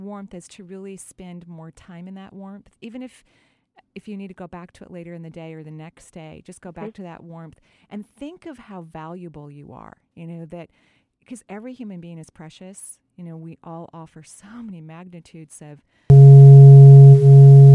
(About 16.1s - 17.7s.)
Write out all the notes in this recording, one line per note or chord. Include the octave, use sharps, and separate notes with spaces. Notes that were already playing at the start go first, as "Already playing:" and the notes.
Already playing: C#3
C#3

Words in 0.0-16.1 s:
warmth, is to really spend more time in that warmth, even if if you need to go back to it later in the day or the next day, just go back to that warmth and think of how valuable you are. You know, that because every human being is precious. You know, we all offer so many magnitudes of